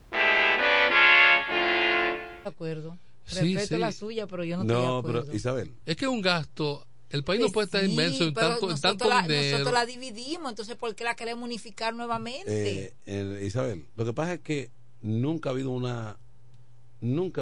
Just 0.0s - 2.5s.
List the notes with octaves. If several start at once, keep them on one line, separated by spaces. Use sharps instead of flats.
B2 G#3 A3 D4 E4 G4
F2 B3 C#4 D4 B4 D5
F2 C#3 G#3 D4 F4 C#5
F2 A2 D3 C#4 F4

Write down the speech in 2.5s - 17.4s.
acuerdo. Sí, Respeto sí. la suya, pero yo no, estoy de no acuerdo. pero Isabel Es que un gasto, el país no Pues puede estar sí, inmerso en tanto, en nosotros tanto la, dinero. Nosotros la dividimos, entonces ¿por qué la queremos unificar nuevamente? Eh, eh, Isabel, lo que pasa es que nunca ha habido una nunca